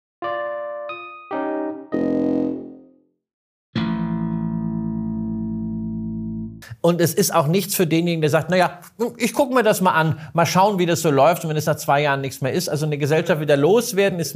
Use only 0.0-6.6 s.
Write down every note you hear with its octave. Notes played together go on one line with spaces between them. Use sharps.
F4 D5
D#6
C#4 D#4 G4
F1 D#5
A1 E3 F3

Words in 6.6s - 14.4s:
Und es ist auch nichts für denjenigen, der sagt, naja, ich gucke mir das mal an, mal schauen, wie das so läuft. Und wenn es nach zwei Jahren nichts mehr ist, also eine Gesellschaft wieder loswerden, ist